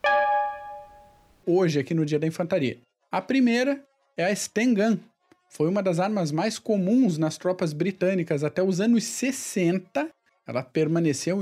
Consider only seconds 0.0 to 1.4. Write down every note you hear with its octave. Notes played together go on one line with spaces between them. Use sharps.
D5 G#5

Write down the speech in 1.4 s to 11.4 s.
hoje aqui no Dia da Infantaria. A primeira é a Stengun, Foi uma das armas mais comuns nas tropas britânicas até os anos 60. Ela permaneceu